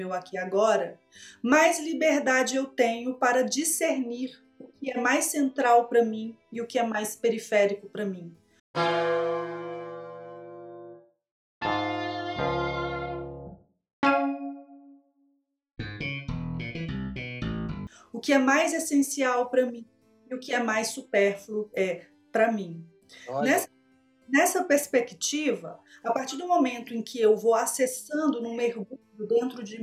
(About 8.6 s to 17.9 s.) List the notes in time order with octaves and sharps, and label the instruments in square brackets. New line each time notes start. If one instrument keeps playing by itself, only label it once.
[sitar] A#2 E3 F4
[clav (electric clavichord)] G#2 A5 [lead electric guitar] F4
[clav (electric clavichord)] C#2 F3
[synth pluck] C#4 F5 D#7
[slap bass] G#2
C#3
E1
A#2
E3
C2
B2
A1
G1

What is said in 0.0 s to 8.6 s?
meu aqui e agora, mais liberdade eu tenho para discernir o que é mais central para mim e o que é mais periférico para mim,